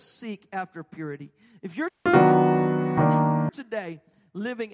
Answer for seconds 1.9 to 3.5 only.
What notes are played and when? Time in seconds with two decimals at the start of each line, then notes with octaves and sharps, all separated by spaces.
2.06 F4
2.13 D#3 F#3 B3 D4 F#4
2.97 D#3 A#3 D4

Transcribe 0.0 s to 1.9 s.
seek after purity. If you're